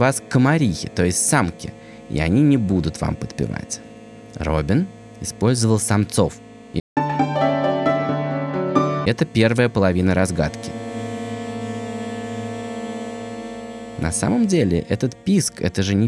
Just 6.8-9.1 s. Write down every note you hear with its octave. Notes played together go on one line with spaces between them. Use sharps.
D3 A5
A5
D3 G5
D5
C#4 E5
F#3 D5
D3 E5
D3
C#4
F#3
D3 D6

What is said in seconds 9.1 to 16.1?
это первая половина разгадки. На самом деле этот писк– это же не